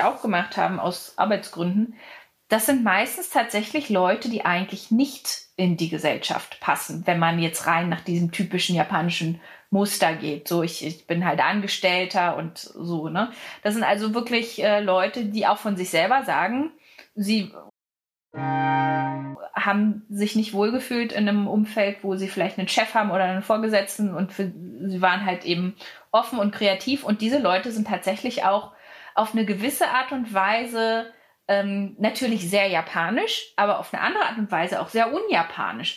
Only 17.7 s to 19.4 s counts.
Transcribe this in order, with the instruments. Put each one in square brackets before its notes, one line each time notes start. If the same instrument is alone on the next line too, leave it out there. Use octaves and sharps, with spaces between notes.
[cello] C#3 [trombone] D#4 [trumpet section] A#4 G5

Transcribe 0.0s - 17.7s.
auch gemacht haben aus Arbeitsgründen, das sind meistens tatsächlich Leute, die eigentlich nicht in die Gesellschaft passen, wenn man jetzt rein nach diesem typischen japanischen Muster geht. So, ich, ich bin halt Angestellter und so, ne? Das sind also wirklich äh, Leute, die auch von sich selber sagen, sie